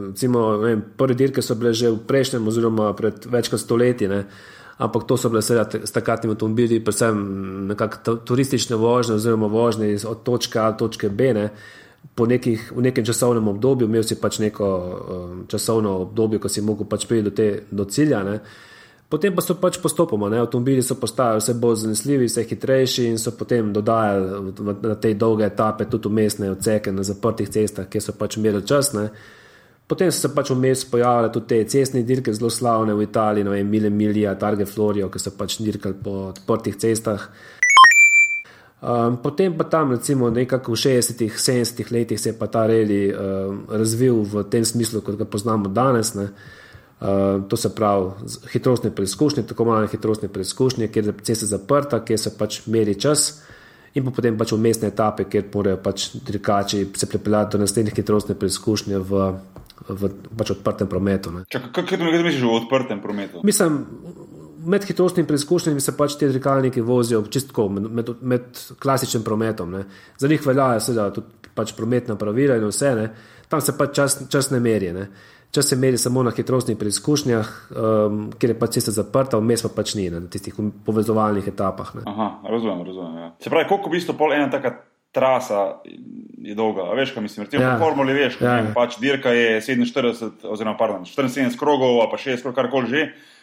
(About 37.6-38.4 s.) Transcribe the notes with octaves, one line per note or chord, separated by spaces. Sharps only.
B6
C#7
C6
A#6
D7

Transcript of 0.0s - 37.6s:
Recimo, vem, prve dirke so bile že v prejšnjem, oziroma pred več kot stoletji. Ne. Ampak to so bile seveda s takratnimi avtomobili, predvsem nekako tu- turistične vožnje, oziroma vožnje od točke A do točke B. Ne. Po nekih, v nekem časovnem obdobju, imel si pač neko um, časovno obdobje, ko si lahko pač priti do, te, do cilja. Ne. Potem pa so pač postopoma, ne, avtomobili so postajali vse bolj zanesljivi, vse hitrejši in so potem dodajali na te dolge etape tudi umestne odseke na zaprtih cestah, kjer so pač imeli čas. Ne. Potem so se pač vmes pojavile tudi te cestne dirke, zelo slavne v Italiji, no, Mile Milija, Targe Florio, ki so pač dirkali po odprtih cestah.